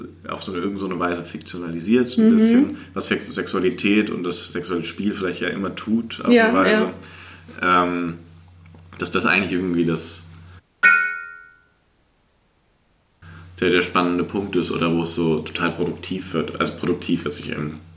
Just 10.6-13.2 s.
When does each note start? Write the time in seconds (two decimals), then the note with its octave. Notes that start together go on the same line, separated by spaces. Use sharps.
10.83 F6 F#6 A#6 C#7 D#7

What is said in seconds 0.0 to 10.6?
auf so eine, irgend so eine Weise fiktionalisiert, Mhm. ein bisschen, was Sex- Sexualität und das sexuelle Spiel vielleicht ja immer tut, auf Ja, eine Weise. Ähm, dass das eigentlich irgendwie das,